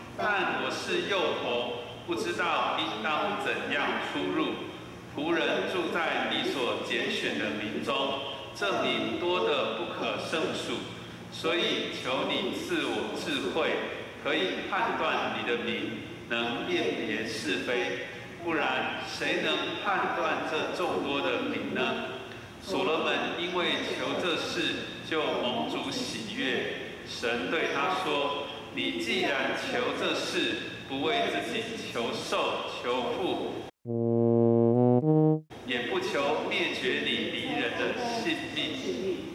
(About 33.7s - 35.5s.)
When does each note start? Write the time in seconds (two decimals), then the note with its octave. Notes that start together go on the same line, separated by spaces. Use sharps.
33.87 A#2
34.74 B2
35.02 D#3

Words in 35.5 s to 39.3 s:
也不求灭绝你敌人的性命，